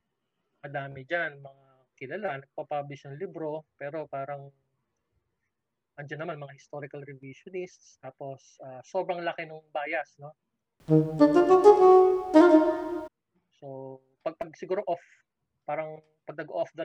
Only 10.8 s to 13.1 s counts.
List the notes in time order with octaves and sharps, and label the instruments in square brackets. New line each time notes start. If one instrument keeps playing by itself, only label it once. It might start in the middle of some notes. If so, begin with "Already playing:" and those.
[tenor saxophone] D#3
D4
F4
F#4
G#4
F#4
D#4
F4
D#4